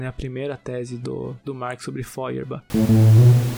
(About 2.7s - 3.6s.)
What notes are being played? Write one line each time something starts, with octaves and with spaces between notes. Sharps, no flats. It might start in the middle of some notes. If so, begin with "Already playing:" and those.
A2
A2
B2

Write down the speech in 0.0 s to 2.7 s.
é a primeira tese do, do Marx sobre Feuerbach,